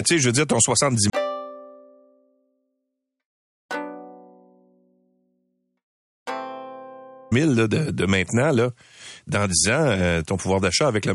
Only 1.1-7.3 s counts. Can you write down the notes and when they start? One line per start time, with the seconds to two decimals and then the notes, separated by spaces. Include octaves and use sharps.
1.13 C4 G4 D5
3.71 F#3 B3 D4
6.27 C3 E3 A3 C4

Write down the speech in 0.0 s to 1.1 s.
tu sais, je veux dire, ton 70